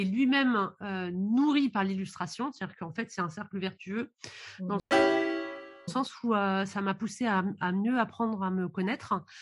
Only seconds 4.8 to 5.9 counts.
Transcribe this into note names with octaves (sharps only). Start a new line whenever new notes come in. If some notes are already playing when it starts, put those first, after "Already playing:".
C#4 E4 G4